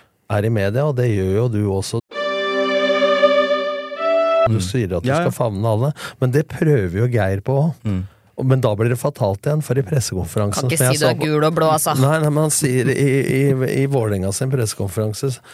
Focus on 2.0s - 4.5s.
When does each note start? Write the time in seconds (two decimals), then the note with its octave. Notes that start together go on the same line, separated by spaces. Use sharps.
2.12 G3 C4 D5
3.96 G3 D4 E5